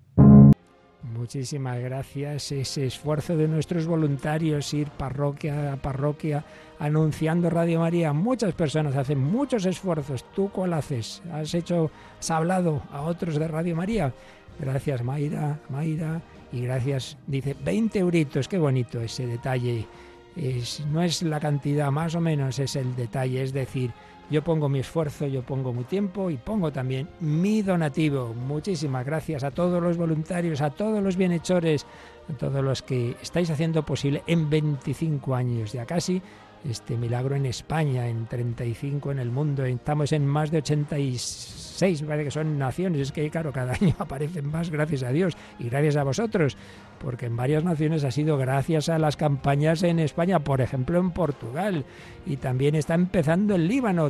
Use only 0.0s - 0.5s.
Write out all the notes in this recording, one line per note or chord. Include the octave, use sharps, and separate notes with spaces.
E2 C#3 G#3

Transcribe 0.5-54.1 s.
Muchísimas gracias. Ese esfuerzo de nuestros voluntarios, ir parroquia a parroquia anunciando Radio María. Muchas personas hacen muchos esfuerzos. ¿Tú cuál haces? ¿Has hecho, has hablado a otros de Radio María? Gracias, Mayra, Mayra. Y gracias, dice, 20 euritos. Qué bonito ese detalle. Es, no es la cantidad, más o menos es el detalle. Es decir, yo pongo mi esfuerzo, yo pongo mi tiempo y pongo también mi donativo. Muchísimas gracias a todos los voluntarios, a todos los bienhechores, a todos los que estáis haciendo posible en 25 años ya casi este milagro en España, en 35 en el mundo. Estamos en más de 86, me parece que son naciones. Es que, claro, cada año aparecen más, gracias a Dios y gracias a vosotros, porque en varias naciones ha sido gracias a las campañas en España, por ejemplo en Portugal, y también está empezando el Líbano.